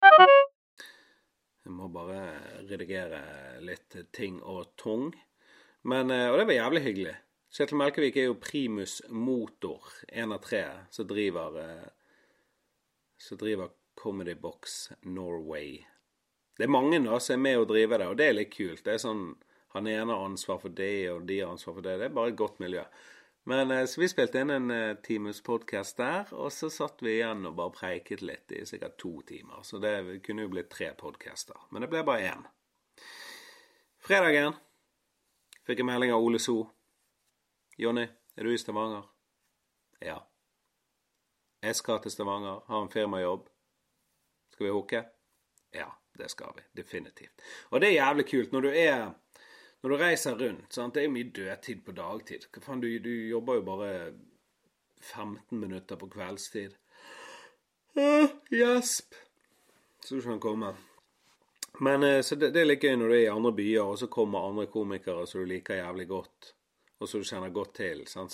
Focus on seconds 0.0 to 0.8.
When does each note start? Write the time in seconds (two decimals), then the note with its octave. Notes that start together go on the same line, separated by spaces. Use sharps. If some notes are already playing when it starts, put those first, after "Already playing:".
0.03 G5
0.11 D#5
0.19 F#4
0.27 C#5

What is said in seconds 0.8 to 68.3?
Jeg må bare redigere litt ting og tung. Men, og det var jævlig hyggelig. Kjetil Melkevik er jo primus motor, én av tre, som driver Som driver Comedy Box Norway. Det er mange da som er med å drive det, og det er litt kult. Det er sånn han ene har ansvar for det, og de har ansvar for det. Det er bare et godt miljø. Men eh, Så vi spilte inn en uh, times podkast der, og så satt vi igjen og bare preiket litt i sikkert to timer. Så det kunne jo blitt tre podcaster. Men det ble bare én. Fredagen fikk jeg melding av Ole So. 'Jonny, er du i Stavanger?' Ja. Jeg skal til Stavanger, har en firmajobb. Skal vi hooke? Ja, det skal vi. Definitivt. Og det er jævlig kult når du er når du reiser rundt sant? Det er jo mye dødtid på dagtid. Hva faen, du, du jobber jo bare 15 minutter på kveldstid. Uh, gjesp! Så du kan komme. Men eh, så det, det, er litt gøy når du er i andre byer, og så kommer andre komikere som du liker jævlig godt. Og som du kjenner godt til. Sant?